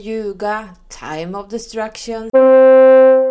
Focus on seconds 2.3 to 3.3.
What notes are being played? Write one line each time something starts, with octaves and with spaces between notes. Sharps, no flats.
C4